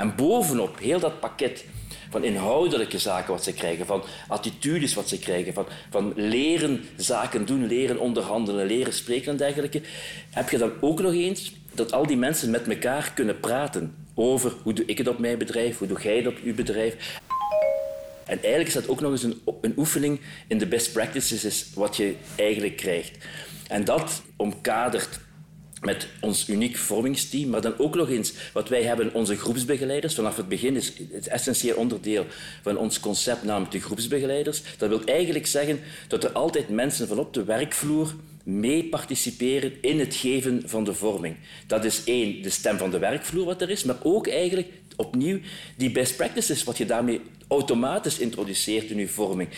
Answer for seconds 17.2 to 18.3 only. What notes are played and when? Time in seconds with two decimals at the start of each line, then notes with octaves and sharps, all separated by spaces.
17.30 C6
17.41 G#5
17.51 D#5
17.62 C#5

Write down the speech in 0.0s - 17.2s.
En bovenop heel dat pakket van inhoudelijke zaken wat ze krijgen, van attitudes wat ze krijgen, van, van leren zaken doen, leren onderhandelen, leren spreken en dergelijke, heb je dan ook nog eens dat al die mensen met elkaar kunnen praten over hoe doe ik het op mijn bedrijf, hoe doe jij het op uw bedrijf.